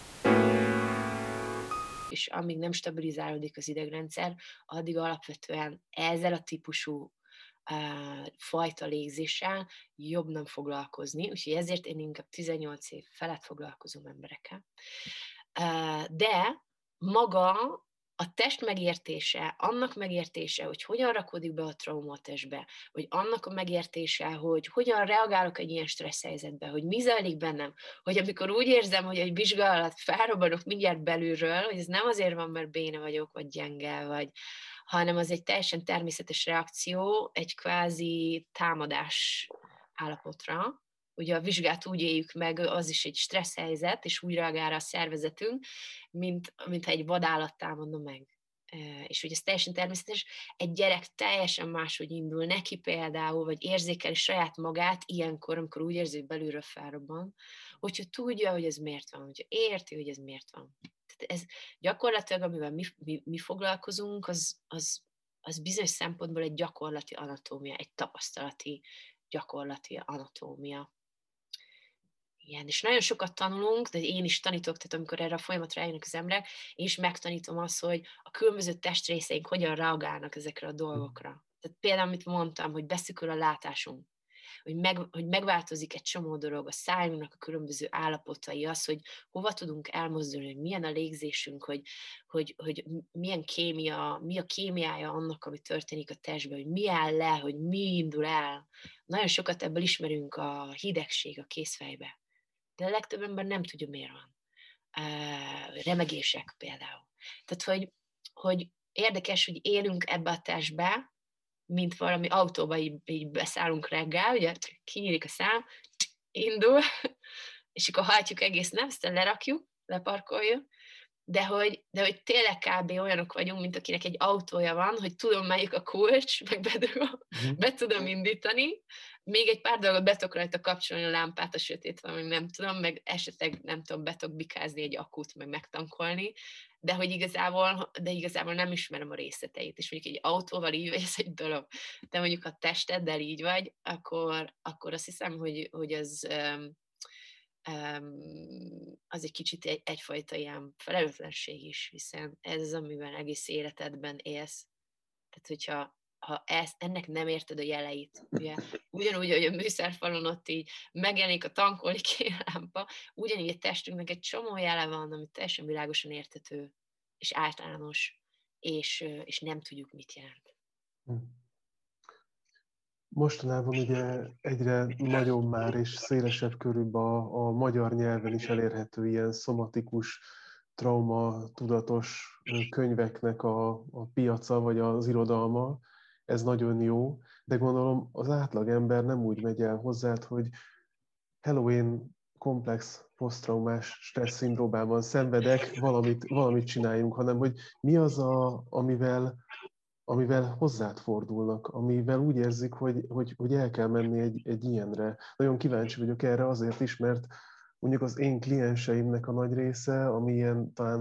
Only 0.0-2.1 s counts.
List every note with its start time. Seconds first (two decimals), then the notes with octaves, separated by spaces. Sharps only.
0.25 A2 A#3 C#4 F#4 B4
1.71 D#6